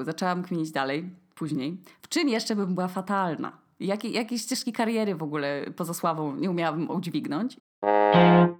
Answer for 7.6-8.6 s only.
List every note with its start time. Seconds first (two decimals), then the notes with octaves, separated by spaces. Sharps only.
7.83 G#2
8.14 F3